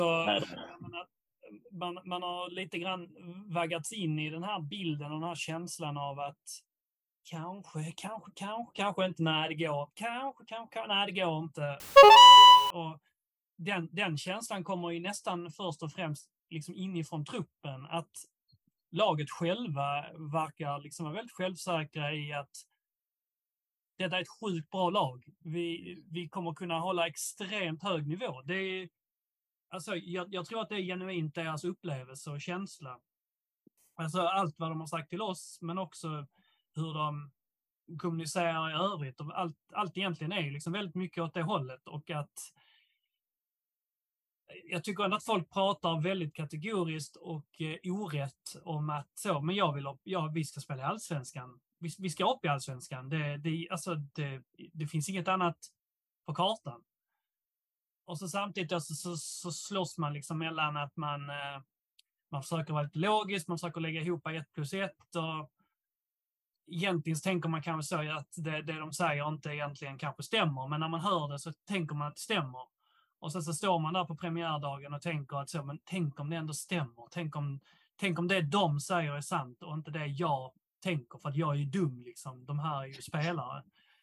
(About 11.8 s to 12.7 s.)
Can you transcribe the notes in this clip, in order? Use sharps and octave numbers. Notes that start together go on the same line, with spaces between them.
C#5
G#4
A5
B5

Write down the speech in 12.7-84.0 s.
Och den, den känslan kommer ju nästan först och främst liksom inifrån truppen. Att laget själva verkar liksom vara väldigt självsäkra i att detta är ett sjukt bra lag. Vi, vi kommer kunna hålla extremt hög nivå. Det är, alltså, jag, jag tror att det är genuint deras upplevelse och känsla. Alltså allt vad de har sagt till oss, men också hur de kommunicerar i övrigt. Och allt, allt egentligen är liksom väldigt mycket åt det hållet och att jag tycker ändå att folk pratar väldigt kategoriskt och eh, orätt om att så, men jag vill ja, vi ska spela i allsvenskan. Vi, vi ska upp i allsvenskan. Det, det, alltså, det, det finns inget annat på kartan. Och så samtidigt så, så, så slåss man liksom mellan att man, eh, man försöker vara lite logisk, man försöker lägga ihop ett plus ett. Och egentligen så tänker man kanske så att det, det de säger inte egentligen kanske stämmer, men när man hör det så tänker man att det stämmer. Och sen så står man där på premiärdagen och tänker att så, men tänk om det ändå stämmer. Tänk om, tänk om det de säger är sant och inte det jag tänker, för att jag är ju dum liksom. De här är ju spelare.